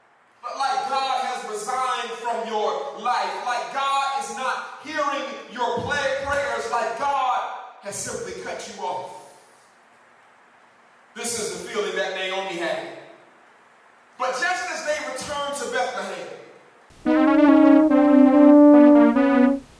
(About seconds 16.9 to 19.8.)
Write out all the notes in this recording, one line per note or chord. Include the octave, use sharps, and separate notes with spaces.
B3 D#4
C4
C#4
D4
C#4 D#4
C4 D4
D4
B3
A#3
B3 C#4